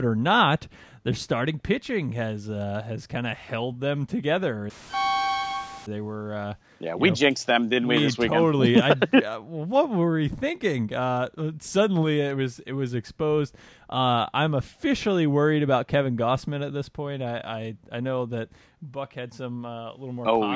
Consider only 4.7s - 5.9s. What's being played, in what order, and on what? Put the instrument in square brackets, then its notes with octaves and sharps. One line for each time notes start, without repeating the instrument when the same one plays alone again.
[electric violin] G5 C#6